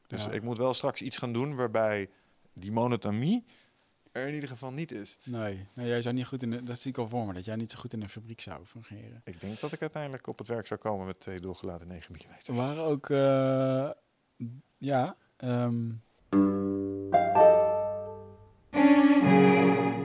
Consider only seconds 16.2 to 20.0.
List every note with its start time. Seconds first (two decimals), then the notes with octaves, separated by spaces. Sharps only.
16.33 G2
17.12 G4 F5
17.35 G4 A4 D#5 A5
18.71 C#4 D4
19.22 A#2 C#3 F#3 G#4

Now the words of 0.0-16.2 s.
Dus ik moet wel straks iets gaan doen waarbij die monotonie er in ieder geval niet is. Nee, nee, jij zou niet goed in de, dat zie ik al voor me, dat jij niet zo goed in een fabriek zou fungeren. Ik denk dat ik uiteindelijk op het werk zou komen met twee doorgeladen 9 mm. Er waren ook, eh, ja, ehm,